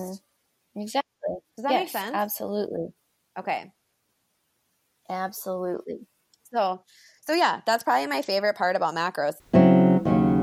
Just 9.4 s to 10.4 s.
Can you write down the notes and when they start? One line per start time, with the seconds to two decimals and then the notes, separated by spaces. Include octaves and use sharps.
9.53 C#3 F#3 C4 E4
10.05 D#2 C#3 F#3 C#4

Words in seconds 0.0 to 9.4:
Mm-hmm. Exactly. Does that yes, make sense? Absolutely. Okay. Absolutely. So, so yeah, that's probably my favorite part about macros.